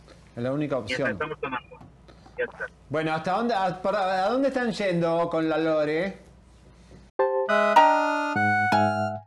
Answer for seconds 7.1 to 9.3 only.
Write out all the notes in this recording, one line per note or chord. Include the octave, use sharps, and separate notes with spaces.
G4 C5 A5
G#3 E5 D#6 F#6
D4 D#5 G5 A#5 D#6 F6
G#2 F#5
G#2 E5 F#5 G#5 F6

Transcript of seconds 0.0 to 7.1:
Es la única Ya opción. estamos tomando. Ya está. Bueno, ¿hasta dónde, a, para- a dónde están yendo con la Lore?